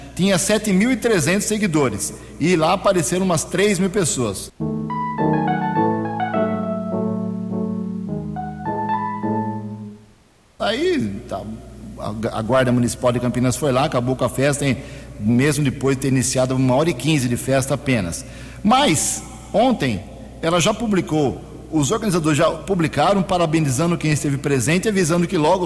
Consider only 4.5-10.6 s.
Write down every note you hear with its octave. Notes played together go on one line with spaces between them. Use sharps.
E2 D#3 A3
B5
E2 D#3 F#3 A3 A5
G#5
F#5
A5
A2 E3 A3 A5
G#5
F#5
G#2 F#3 A3 E5
E5
A2 F#3 A3
G#2 F#3 A3
D#2 D#3 G#3
F#5
A2 E3 G#3 A5
A5
B5
A2 G#3 A5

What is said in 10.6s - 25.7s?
Aí tá, a, Guarda Municipal de Campinas foi lá, acabou com a festa, hein, mesmo depois de ter iniciado uma hora e quinze de festa apenas. Mas ontem ela já publicou, os organizadores já publicaram parabenizando quem esteve presente e avisando que logo,